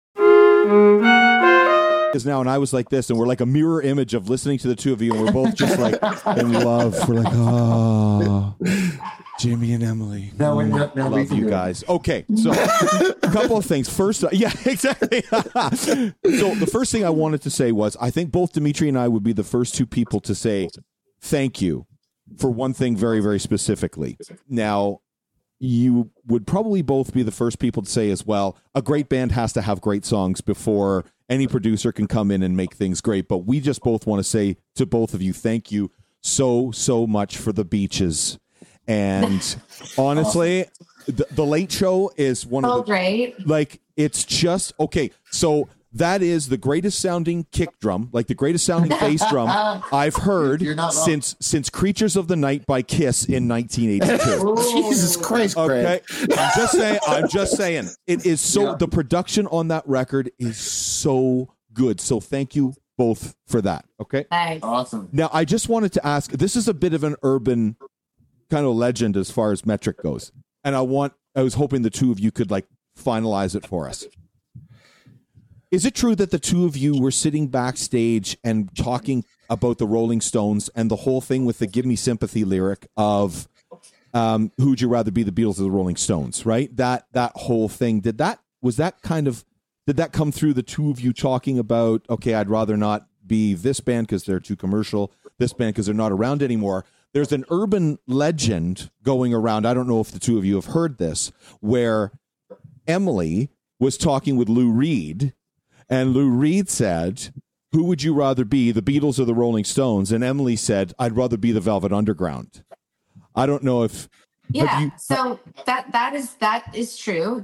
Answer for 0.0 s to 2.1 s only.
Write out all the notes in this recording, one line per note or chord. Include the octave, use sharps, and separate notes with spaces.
F4 G#4
G#3
A#3 F#5
F4 C5
D#5